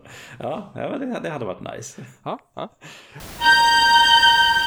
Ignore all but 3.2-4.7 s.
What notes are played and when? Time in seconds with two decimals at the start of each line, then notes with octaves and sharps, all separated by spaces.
3.42 A#5 G6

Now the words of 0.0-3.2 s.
Ja, det, det hade varit nice. ja, ja.